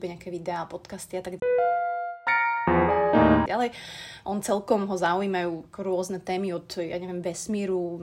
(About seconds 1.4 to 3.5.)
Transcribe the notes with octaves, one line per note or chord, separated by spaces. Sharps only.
B4
F5
A#5 F6 A6 A#6 C#7 D7
E2 F3
G#4 D5 G#5
D#2 A2 A#3 D#4